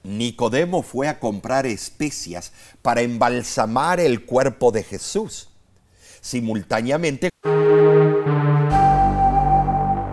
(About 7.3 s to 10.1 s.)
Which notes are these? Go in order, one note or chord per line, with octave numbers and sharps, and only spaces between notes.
D#3 G#4
D3
G1 G5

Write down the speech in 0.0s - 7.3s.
Nicodemo fue a comprar especias para embalsamar el cuerpo de Jesús. Simultáneamente